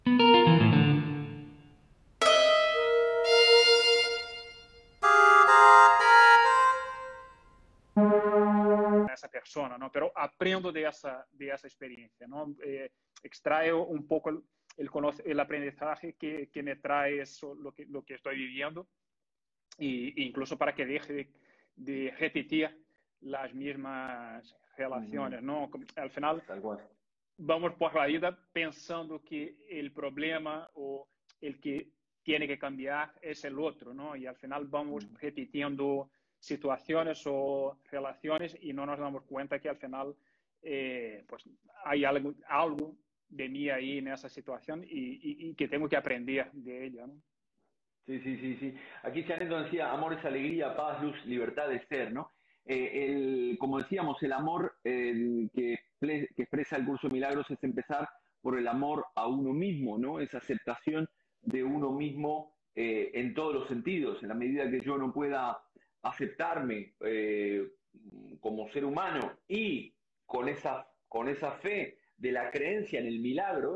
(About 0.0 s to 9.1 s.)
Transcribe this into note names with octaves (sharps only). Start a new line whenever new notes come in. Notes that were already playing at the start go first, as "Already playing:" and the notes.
B3
A#4
F4
E3
A2
D3
D#5 E5
A#4
F5
G4 G#4 F5
G#4 C5 F5 A#5
A#4 G#5 A#5 B5
C5
G#3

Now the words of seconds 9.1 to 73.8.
esa persona, ¿no? Pero aprendo de esa, de esa experiencia, ¿no? Eh, un poco el, el, aprendizaje que, que, me trae eso, lo que, lo que estoy viviendo, y, incluso para que deje de, de repetir las mismas relaciones, ¿no? Al final, vamos por la vida pensando que el problema o el que tiene que cambiar es el otro, ¿no? Y al final vamos repitiendo situaciones o relaciones y no nos damos cuenta que al final eh, pues hay algo, algo de mí ahí en esa situación y, que tengo que aprender de ella, ¿no? Sí, sí, sí, sí. Aquí Chanendo decía, amor es alegría, paz, luz, libertad de ser, ¿no? Eh, el, como decíamos, el amor que, que, expresa el curso de milagros es empezar por el amor a uno mismo, ¿no? Esa aceptación de uno mismo eh, en todos los sentidos. En la medida que yo no pueda aceptarme eh, como ser humano y con esa, con esa fe de la creencia en el milagro,